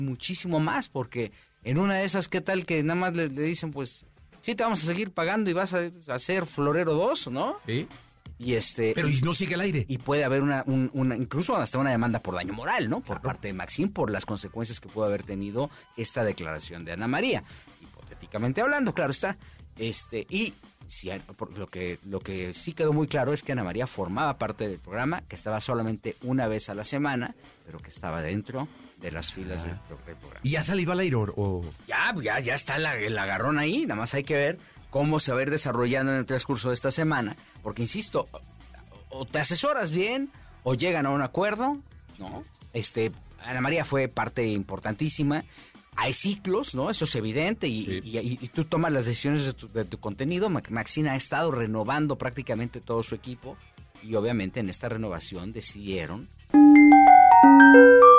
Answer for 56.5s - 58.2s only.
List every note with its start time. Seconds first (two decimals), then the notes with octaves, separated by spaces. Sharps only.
56.54 D4
56.76 C7
56.92 G5
57.07 F#5
57.31 A#5
57.43 C#4
57.60 G6
57.74 B4
58.02 D6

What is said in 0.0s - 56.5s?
muchísimo más porque en una de esas, ¿qué tal que nada más le, dicen, pues, sí, te vamos a seguir pagando y vas a, hacer Florero 2, ¿no? Sí. Y este, Pero y no sigue el aire. Y puede haber una, una, incluso hasta una demanda por daño moral, ¿no? Por parte de Maxim, por las consecuencias que puede haber tenido esta declaración de Ana María. Hipotéticamente hablando, claro está. Este, y si, lo, que, lo que sí quedó muy claro es que Ana María formaba parte del programa, que estaba solamente una vez a la semana, pero que estaba dentro de las filas del, programa. ¿Y ya salido al aire o...? Ya, ya, ya está el, el agarrón ahí, nada más hay que ver cómo se va a ir desarrollando en el transcurso de esta semana, porque insisto, o te asesoras bien o llegan a un acuerdo, ¿no? Este, Ana María fue parte importantísima. Hay ciclos, ¿no? Eso es evidente y, tú tomas las decisiones de tu, de tu contenido. Maxina ha estado renovando prácticamente todo su equipo y obviamente en esta renovación decidieron